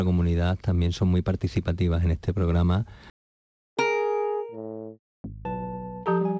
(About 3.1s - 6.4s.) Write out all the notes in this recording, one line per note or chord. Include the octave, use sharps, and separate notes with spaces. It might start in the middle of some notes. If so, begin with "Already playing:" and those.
G#4 A#4
A2
G#1
B1 B4 A5
F3 G4 A4 A5 A#5 G6
G3 G#5